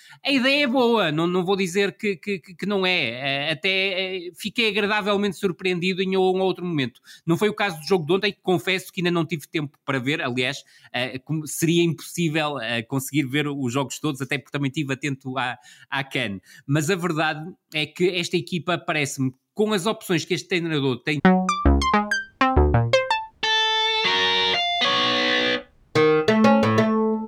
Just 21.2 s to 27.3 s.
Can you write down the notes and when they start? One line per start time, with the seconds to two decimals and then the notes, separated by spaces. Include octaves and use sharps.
21.25 F#3
21.49 D6
21.66 C#2
21.82 C6
21.93 G#3
22.11 G6
22.41 C4
22.57 D2
22.74 A#2
22.93 C5
23.11 A5
23.44 A4
24.04 F#3 A#4
24.54 F5
24.81 B3 C#5
25.95 D#3
26.28 A3
26.44 C#4
26.63 A2
26.78 A3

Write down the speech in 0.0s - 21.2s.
A ideia é boa, não, não vou dizer que, que, que não é. Eh, até eh, fiquei agradavelmente surpreendido em um outro momento. Não foi o caso do jogo de ontem, confesso que ainda não tive tempo para ver. Aliás, eh, seria impossível conseguir ver os jogos todos, até porque também estive atento à, à CAN. Mas a verdade é que esta equipa parece-me com as opções que este treinador tem